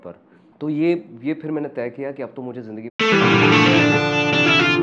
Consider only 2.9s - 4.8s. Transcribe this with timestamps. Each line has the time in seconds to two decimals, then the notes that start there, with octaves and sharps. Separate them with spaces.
3.01 A3
3.12 E3 G3
3.21 A#2 D3
3.32 G2 A#2
3.41 D3 F3
3.52 A3
3.66 C4
3.73 E4
3.79 D4
3.92 D3 F3
4.33 C3 E3 D4
4.46 E4
4.59 F4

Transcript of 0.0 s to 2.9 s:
पर। तो ये ये फिर मैंने तय किया कि अब तो मुझे ज़िंदगी